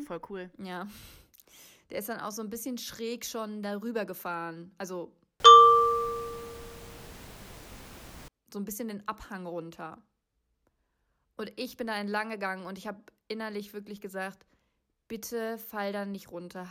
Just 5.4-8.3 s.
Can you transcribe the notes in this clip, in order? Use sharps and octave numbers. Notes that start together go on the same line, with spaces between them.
A#4 D6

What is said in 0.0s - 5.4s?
Voll cool. Ja. Der ist dann auch so ein bisschen schräg schon darüber gefahren. Also